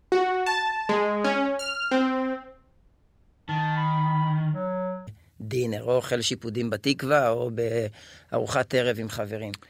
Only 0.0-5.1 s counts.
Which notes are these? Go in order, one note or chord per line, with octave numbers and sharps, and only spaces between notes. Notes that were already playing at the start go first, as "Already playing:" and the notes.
F#4
A5
G#3
C#4
F6
C4
D#3 A5
B5
F#3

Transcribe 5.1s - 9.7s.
בדינר, או אוכל שיפודים בתקווה, או בארוחת ערב עם חברים.